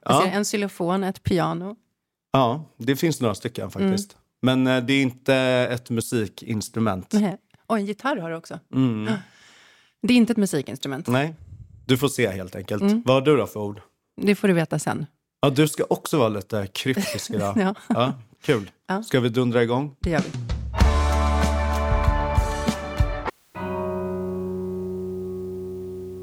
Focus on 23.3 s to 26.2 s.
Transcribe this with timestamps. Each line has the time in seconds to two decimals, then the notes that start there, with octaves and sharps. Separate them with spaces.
23.54 C2 F#2 F#4 D#5 A#5 B5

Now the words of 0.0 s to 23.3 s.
Ja. ser en xylofon, ett piano. Ja, det finns några stycken faktiskt. Men eh, det är inte ett musikinstrument. Nej. Och en gitarr har du också. Mm. Det är inte ett musikinstrument. Nej, du får se helt enkelt. Vad har du då för ord? Det får du veta sen. Ja, du ska också vara lite kryptisk idag. Ja. kul. Ja. Ska vi dundra igång? Det gör vi.